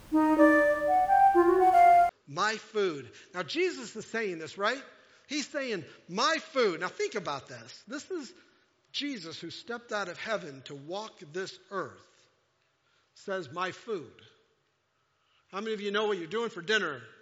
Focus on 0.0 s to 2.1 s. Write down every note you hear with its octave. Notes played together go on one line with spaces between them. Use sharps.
D#4
D5
F#5
G5
F4
F#4
F#5
F5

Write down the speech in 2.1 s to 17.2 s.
my food. Now Jesus is saying this, right? He's saying, my food. Now think about this. This is Jesus who stepped out of heaven to walk this earth says, my food. How many of you know what you're doing for dinner